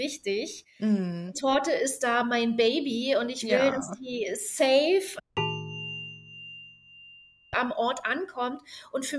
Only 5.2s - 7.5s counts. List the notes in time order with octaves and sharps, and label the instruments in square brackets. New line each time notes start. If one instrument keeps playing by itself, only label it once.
[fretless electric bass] A2 D#3 [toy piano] F#4 G#4 A5 [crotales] F7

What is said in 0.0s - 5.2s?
wichtig. Die Torte ist da mein Baby und ich will, ja. dass die safe